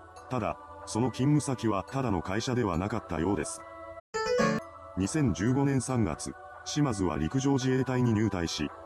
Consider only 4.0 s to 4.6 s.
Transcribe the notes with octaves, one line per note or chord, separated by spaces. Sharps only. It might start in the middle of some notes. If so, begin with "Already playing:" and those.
A4
B4
D3 F3 A3 C#5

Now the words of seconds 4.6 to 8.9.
2015年3月、島津は陸上自衛隊に入隊し、